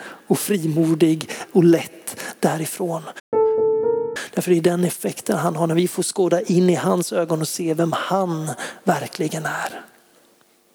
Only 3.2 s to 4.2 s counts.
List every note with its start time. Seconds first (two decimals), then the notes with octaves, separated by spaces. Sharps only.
3.33 A4
3.58 A4
3.83 A#4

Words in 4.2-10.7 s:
Därför det är den effekten han har när vi får skåda in i hans ögon och se vem han verkligen är.